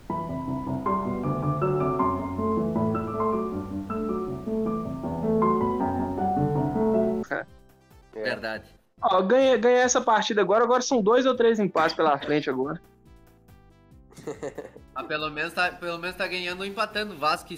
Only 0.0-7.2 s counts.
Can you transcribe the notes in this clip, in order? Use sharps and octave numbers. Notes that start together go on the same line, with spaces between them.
E3 B5
C3
C2
C2
G3 C6
B2
D2 D6
D2 D6
F#3 E6
C3 D6
F#2 C6
F#2
A3
E3
A2 B5
A2 E6
D6
A3
C6
F#3 D6
G2
G2
A3 E6
F#3 D6
C2
A3
E3 D6
C3
E2
A3
F#3 C6
B2 B5
F#2 G5
F#2
G3 F#5
D3
C2
A3
F#3 E5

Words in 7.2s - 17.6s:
cara. É. Verdade. Ó, ganha, ganha essa partida agora, agora são dois ou três empates pela frente agora. Mas pelo menos tá, pelo menos tá ganhando ou empatando. Vasco que